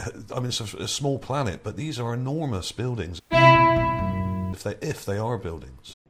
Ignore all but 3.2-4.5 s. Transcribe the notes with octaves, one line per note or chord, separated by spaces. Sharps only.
C3 E4
B2
A2
F#2